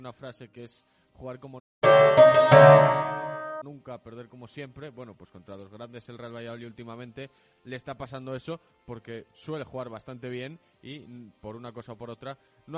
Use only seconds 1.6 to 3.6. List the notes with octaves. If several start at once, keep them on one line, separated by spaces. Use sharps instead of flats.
D3 F#3 A3 G4
D#4
D#4
D3 F#3 A3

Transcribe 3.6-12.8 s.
nunca, perder como siempre. Bueno, pues contra los grandes el Real Valladolid últimamente le está pasando eso porque suele jugar bastante bien y mm, por una cosa o por otra no